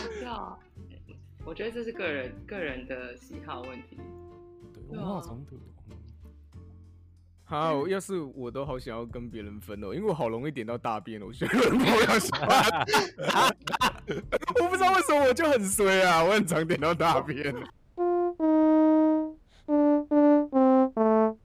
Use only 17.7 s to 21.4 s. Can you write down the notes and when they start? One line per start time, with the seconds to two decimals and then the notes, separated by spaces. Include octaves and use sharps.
17.99 F4
18.41 D#4
19.69 D4
20.11 D4
20.54 C4
20.97 A3